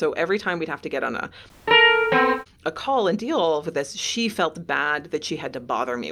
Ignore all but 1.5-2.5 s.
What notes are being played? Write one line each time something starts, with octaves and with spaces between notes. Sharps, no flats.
A4 A#4
B3 C4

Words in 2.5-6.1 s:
a call and deal with this, she felt bad that she had to bother me